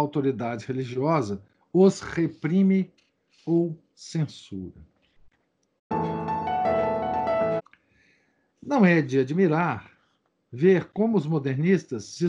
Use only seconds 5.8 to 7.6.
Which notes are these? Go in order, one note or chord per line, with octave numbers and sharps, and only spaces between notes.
F#1 E2 E3 A3 A5
A5
F#5
E1 E2 E3 A3 E5
A5
F#5
A5
E5
A2 E3 A3